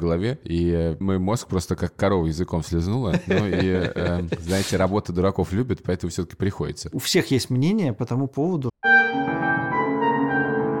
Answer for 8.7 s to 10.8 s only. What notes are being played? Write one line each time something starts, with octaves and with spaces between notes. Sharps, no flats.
A#3 G5
A#3
C#3
E3
E3 G5
E3
D2 B5
C#3
A#3 A#5
C#3
D2 G5
D2
E3